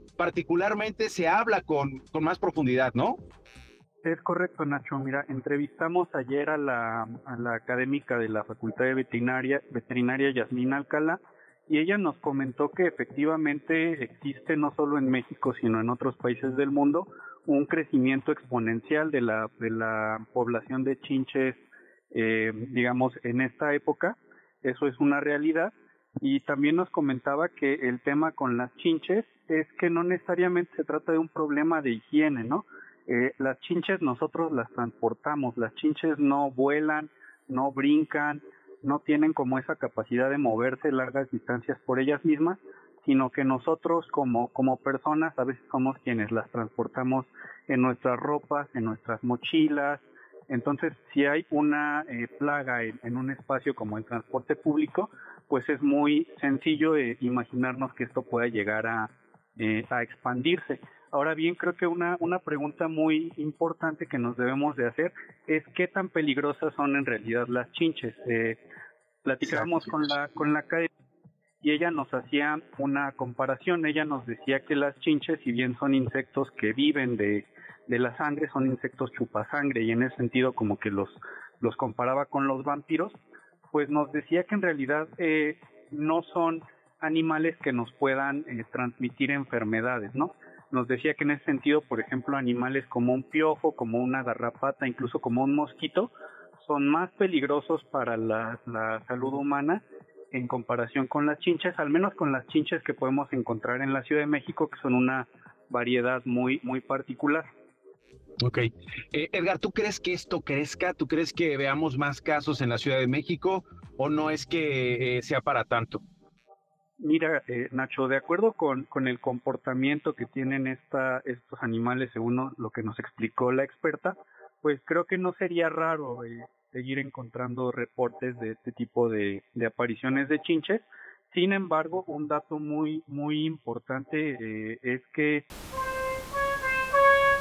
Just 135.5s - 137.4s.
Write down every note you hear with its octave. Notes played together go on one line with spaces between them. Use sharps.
C5
C#5
C5
C#5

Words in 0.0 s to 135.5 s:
particularmente se habla con, con más profundidad, ¿no? Es correcto, Nacho. Mira, entrevistamos ayer a la, académica de la Facultad de Veterinaria, Veterinaria Yasmín Alcalá y ella nos comentó que efectivamente existe no solo en México sino en otros países del mundo un crecimiento exponencial de la de la población de chinches eh, digamos en esta época. Eso es una realidad. Y también nos comentaba que el tema con las chinches es que no necesariamente se trata de un problema de higiene no eh, las chinches nosotros las transportamos, las chinches no vuelan, no brincan, no tienen como esa capacidad de moverse largas distancias por ellas mismas, sino que nosotros como, como personas a veces somos quienes las transportamos en nuestras ropas, en nuestras mochilas. Entonces, si hay una eh, plaga en, un espacio como el transporte público, pues es muy sencillo eh, imaginarnos que esto pueda llegar a, a expandirse. Ahora bien, creo que una, una pregunta muy importante que nos debemos de hacer es qué tan peligrosas son en realidad las chinches. Eh, platicábamos con la, con la y ella nos hacía una comparación. Ella nos decía que las chinches, si bien son insectos que viven de, de la sangre, son insectos chupasangre y en ese sentido como que los, los comparaba con los vampiros, pues nos decía que en realidad eh, no son animales que nos puedan eh, transmitir enfermedades, ¿no? Nos decía que en ese sentido, por ejemplo, animales como un piojo, como una garrapata, incluso como un mosquito, son más peligrosos para la, salud humana en comparación con las chinches, al menos con las chinches que podemos encontrar en la Ciudad de México, que son una variedad muy, muy particular. Ok. Eh, Edgar, ¿tú crees que esto crezca? ¿Tú crees que veamos más casos en la Ciudad de México o no es que eh, sea para tanto? Mira, eh, Nacho, de acuerdo con, con el comportamiento que tienen esta, estos animales, según lo que nos explicó la experta, pues creo que no sería raro eh, seguir encontrando reportes de este tipo de, apariciones de chinches. Sin embargo, un dato muy, muy importante eh, es que